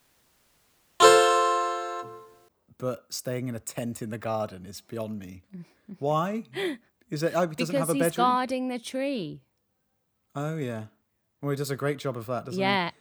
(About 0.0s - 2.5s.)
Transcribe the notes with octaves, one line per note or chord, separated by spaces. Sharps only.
F4 A4 C5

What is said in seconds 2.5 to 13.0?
but staying in a tent in the garden is beyond me. Why? Is it? Oh, he doesn't because have a he's bedroom. guarding the tree. Oh yeah. Well, he does a great job of that, doesn't Yeah.